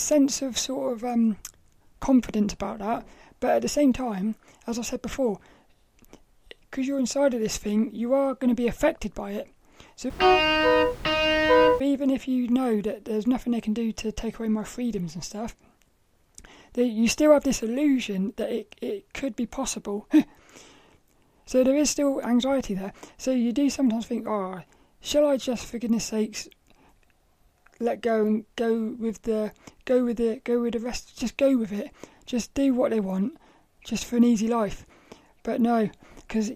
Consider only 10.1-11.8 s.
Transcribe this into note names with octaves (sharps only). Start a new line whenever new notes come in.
D#4 F#4
B4
D#4
B4